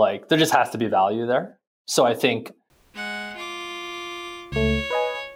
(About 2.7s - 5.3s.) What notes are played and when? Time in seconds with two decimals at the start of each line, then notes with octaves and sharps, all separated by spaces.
2.94 G#3 F#5
3.36 F4 D6
4.52 C#2 A3 C#5
4.90 B4 D#5 G#5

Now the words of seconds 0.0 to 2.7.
Like there just has to be value there. So I think